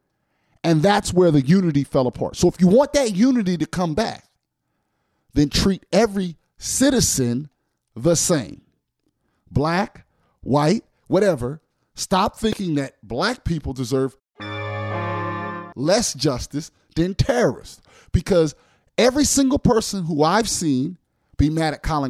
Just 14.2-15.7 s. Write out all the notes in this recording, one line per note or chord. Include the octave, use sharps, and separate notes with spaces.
G#2 G#4 C#5 D6 A6
F3